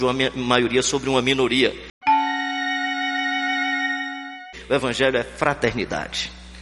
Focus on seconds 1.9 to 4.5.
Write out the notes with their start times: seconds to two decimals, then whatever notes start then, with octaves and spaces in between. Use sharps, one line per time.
2.07 C#4 F#5 A5 A#6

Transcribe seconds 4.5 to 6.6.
O Evangelho é fraternidade.